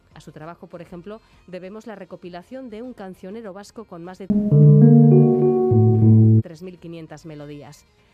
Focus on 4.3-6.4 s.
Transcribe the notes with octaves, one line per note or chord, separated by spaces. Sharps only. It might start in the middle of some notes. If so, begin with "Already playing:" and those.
Already playing: G#3
D3
A#3
F#4
F#4
A2
A2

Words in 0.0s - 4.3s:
A su trabajo, por ejemplo, debemos la recopilación de un cancionero vasco con más de